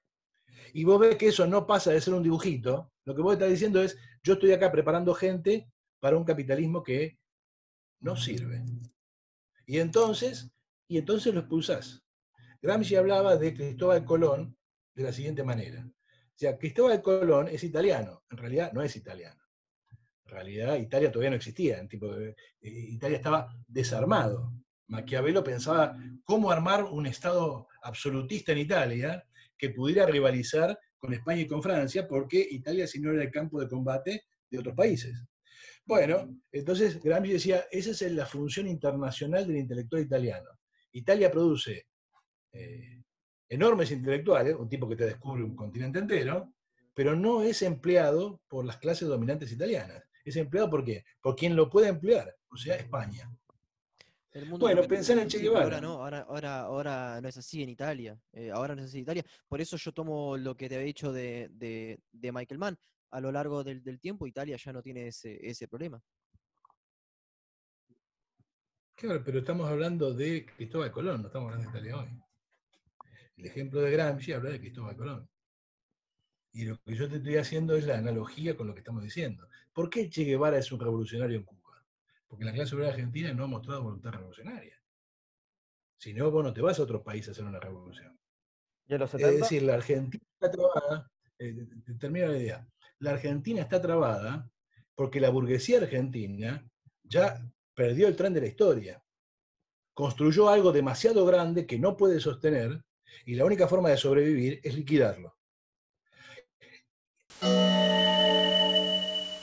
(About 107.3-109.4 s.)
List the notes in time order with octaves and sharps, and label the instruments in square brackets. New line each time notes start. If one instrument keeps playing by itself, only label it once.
[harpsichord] F#3 B3 [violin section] D4 A4 [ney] D#5 [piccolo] F#7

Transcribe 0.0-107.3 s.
y vos ves que eso no pasa de ser un dibujito, lo que vos estás diciendo es, yo estoy acá preparando gente para un capitalismo que no sirve. Y entonces, y entonces lo expulsás. Gramsci hablaba de Cristóbal Colón de la siguiente manera. O sea, Cristóbal Colón es italiano, en realidad no es italiano. Realidad Italia todavía no existía, tipo de, eh, Italia estaba desarmado. Maquiavelo pensaba cómo armar un Estado absolutista en Italia que pudiera rivalizar con España y con Francia, porque Italia si no era el campo de combate de otros países. Bueno, entonces Gramsci decía, esa es la función internacional del intelectual italiano. Italia produce eh, enormes intelectuales, un tipo que te descubre un continente entero, pero no es empleado por las clases dominantes italianas. Es empleado por qué? Por quien lo puede emplear, o sea, España. bueno, pensar en Che Guevara. Ahora no, ahora, ahora, no es así en Italia. Eh, ahora no es así en Italia. Por eso yo tomo lo que te había dicho de, Michael Mann. A lo largo del, tiempo, Italia ya no tiene ese, problema. Claro, pero estamos hablando de Cristóbal Colón, no estamos hablando de Italia hoy. El ejemplo de Gramsci habla de Cristóbal Colón. Y lo que yo te estoy haciendo es la analogía con lo que estamos diciendo. ¿Por qué Che Guevara es un revolucionario en Cuba? Porque la clase obrera argentina no ha mostrado voluntad revolucionaria. Si no, vos no te vas a otro país a hacer una revolución. Es decir, la Argentina está trabada, eh, termino la idea, la Argentina está trabada porque la burguesía argentina ya perdió el tren de la historia. Construyó algo demasiado grande que no puede sostener y la única forma de sobrevivir es liquidarlo